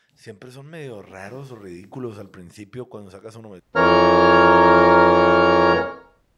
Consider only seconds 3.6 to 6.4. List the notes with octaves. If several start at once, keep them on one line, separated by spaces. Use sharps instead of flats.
F2 E3 A#4 C#5 A#5 F6